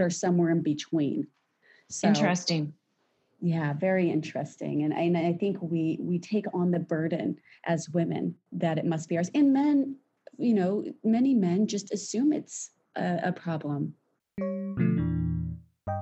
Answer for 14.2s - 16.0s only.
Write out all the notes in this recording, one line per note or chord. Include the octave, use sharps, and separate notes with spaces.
G3 C#5
B2 D3 F3 A3
E2 A#2 E3 D4
G2 D#5 G5